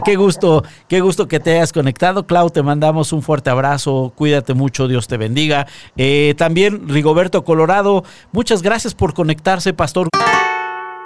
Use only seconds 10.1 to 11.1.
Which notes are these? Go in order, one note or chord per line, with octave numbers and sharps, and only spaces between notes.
G4
A#3
A4
F#4